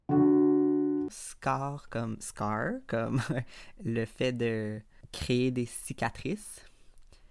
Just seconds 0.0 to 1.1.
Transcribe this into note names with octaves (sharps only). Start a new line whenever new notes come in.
D3 F#4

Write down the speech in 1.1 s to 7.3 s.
Scar comme scar, comme le fait de créer des cicatrices.